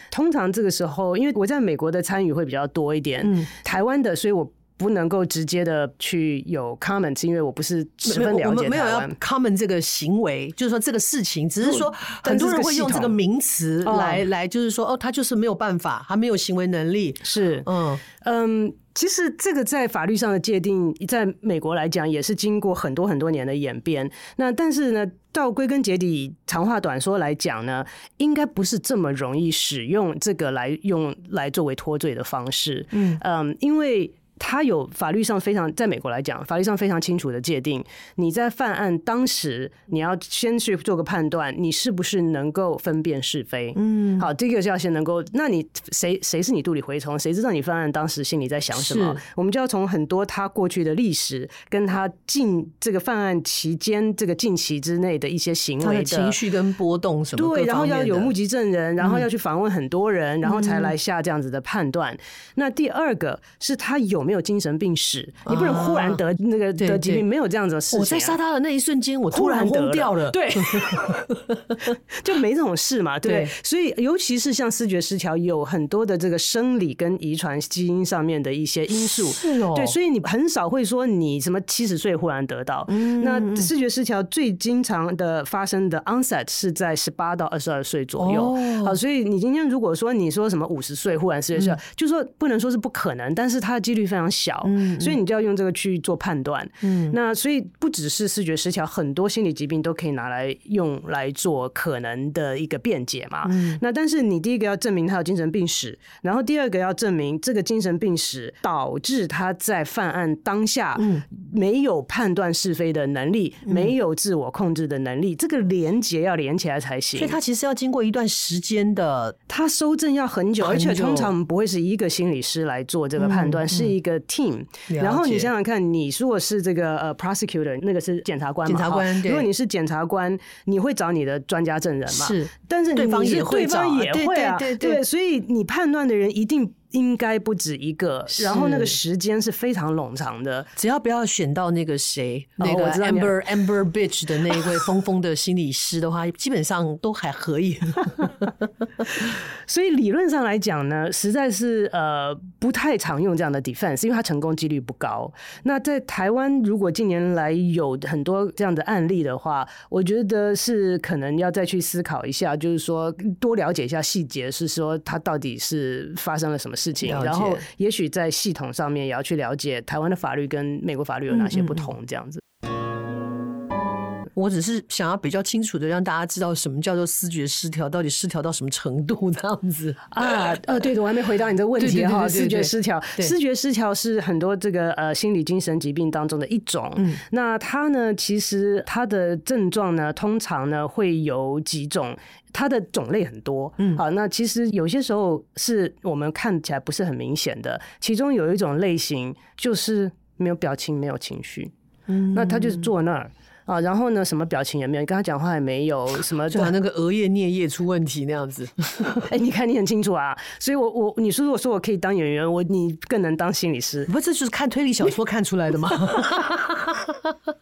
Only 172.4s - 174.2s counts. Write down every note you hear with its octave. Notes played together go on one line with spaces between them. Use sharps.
A#2 C#3 A3 C#4
B3
G#2 G3 D5 G#5 B5